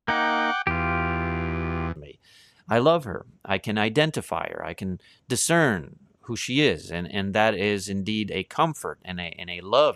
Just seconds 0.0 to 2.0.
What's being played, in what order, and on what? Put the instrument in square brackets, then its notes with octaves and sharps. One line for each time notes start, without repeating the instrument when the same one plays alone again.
[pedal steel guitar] A#3 D#4 [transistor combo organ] F#5 G5 D6
[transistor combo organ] E2 [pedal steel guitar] F4 G4